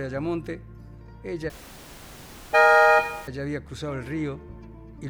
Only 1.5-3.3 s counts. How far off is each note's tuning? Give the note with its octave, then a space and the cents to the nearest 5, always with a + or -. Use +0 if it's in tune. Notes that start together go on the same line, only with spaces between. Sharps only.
A#4 +15 D#5 +0 G#5 -30